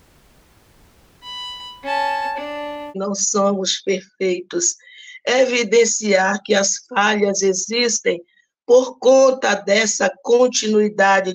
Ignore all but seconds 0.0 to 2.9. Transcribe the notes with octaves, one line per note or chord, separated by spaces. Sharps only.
B5
C#4 A5
D4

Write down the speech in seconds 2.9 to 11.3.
não somos perfeitos, evidenciar que as falhas existem por conta dessa continuidade